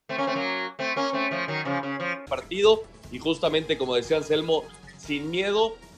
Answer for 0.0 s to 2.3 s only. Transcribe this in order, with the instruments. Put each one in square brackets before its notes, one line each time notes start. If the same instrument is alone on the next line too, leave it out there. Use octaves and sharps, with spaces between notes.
[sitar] A3 C4
A#3 C#4
A3 C4
F#3 A#3
A3 C4
A#3 C#4
A3 C4
F3 A3
D#3 F#3
C#3 F3
C#3
F3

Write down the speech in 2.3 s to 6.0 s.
partido y justamente como decía Anselmo, sin miedo